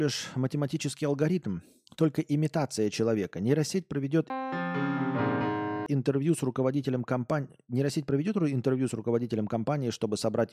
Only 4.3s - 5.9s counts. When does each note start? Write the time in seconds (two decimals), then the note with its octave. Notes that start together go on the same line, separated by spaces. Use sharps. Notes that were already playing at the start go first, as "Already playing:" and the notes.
Already playing: C4
4.52 F3
4.74 C#3
4.96 C3
5.14 A#2
5.18 G#2
5.41 G#2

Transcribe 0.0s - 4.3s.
лишь математический алгоритм, только имитация человека. Нейросеть проведет